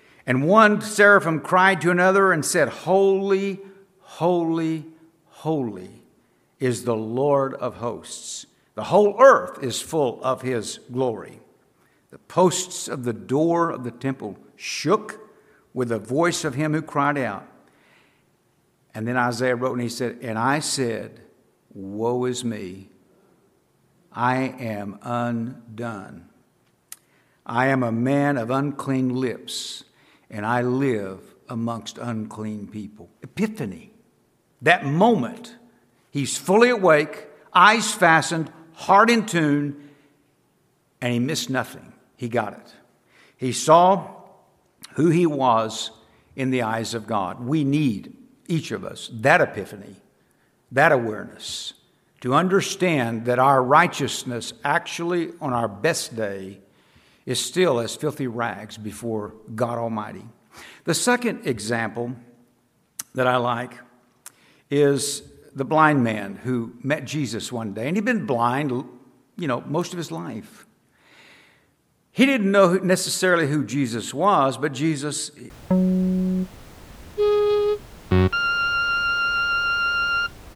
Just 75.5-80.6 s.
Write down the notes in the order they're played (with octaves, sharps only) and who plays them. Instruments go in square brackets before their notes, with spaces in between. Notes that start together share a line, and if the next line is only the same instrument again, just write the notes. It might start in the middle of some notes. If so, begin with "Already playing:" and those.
[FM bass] F#3
[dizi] G#4
[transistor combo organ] F#2
F6